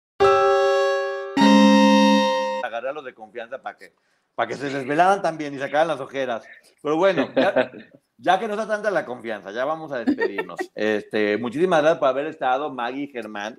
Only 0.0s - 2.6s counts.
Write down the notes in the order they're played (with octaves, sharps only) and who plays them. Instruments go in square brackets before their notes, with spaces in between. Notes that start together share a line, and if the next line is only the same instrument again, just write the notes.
[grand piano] G4 E6 [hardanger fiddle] C#5
[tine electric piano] G#3 C#4 [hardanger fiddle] C5 A#5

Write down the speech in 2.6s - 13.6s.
agarré a los de confianza para que, para que se desvelaran también y sacaran las ojeras. Pero bueno, ya, que no está tanta la confianza, ya vamos a despedirnos. Este, muchísimas gracias por haber estado, Maggie y Germán.